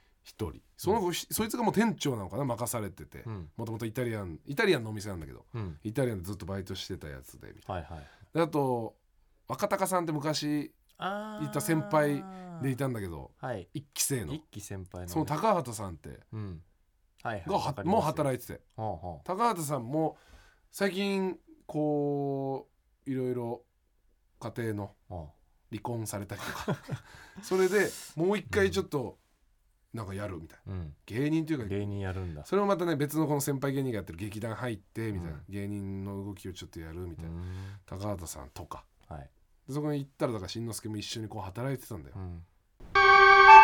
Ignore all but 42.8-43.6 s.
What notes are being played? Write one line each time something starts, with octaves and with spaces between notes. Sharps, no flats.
G4 C#6
A5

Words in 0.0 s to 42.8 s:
一人。その子、そいつがもう店長なのかな？任されてて。うん。もともとイタリアンイタリアンのお店なんだけど。うん。イタリアンでずっとバイトしてたやつでみたいはいはい。なであと若隆さんって昔いた先輩でいたんだけどはい。一期生の。一期先輩のね。その高畑さんって。うん。はいはい。もう働いてて。高畑さんも最近こういろいろ家庭の離婚されたりとか。それでもう一回ちょっとなんかやるみたいな。あうん。芸人というか芸人やるんだ。それもまたね別のこの先輩芸人がやってる劇団入ってみたいな、うん。芸人の動きをちょっとやるみたいな、うん。高畑さんとか。はい。でそこに行ったらだからしんのすけも一緒にこう働いてたんだよ、うん。